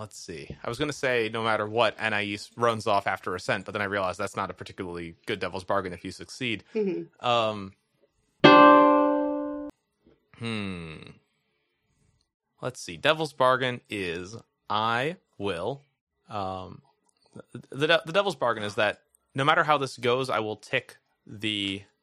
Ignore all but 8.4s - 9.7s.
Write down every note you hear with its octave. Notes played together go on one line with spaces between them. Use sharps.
D4 G4 C5